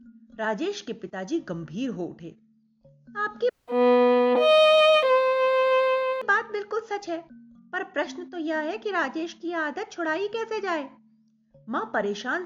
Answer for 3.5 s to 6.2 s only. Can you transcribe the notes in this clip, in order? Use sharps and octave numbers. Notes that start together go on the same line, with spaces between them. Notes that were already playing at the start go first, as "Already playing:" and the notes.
B3
D#5
C5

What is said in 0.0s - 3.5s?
राजेश के पिताजी गंभीर हो उठे। आपकी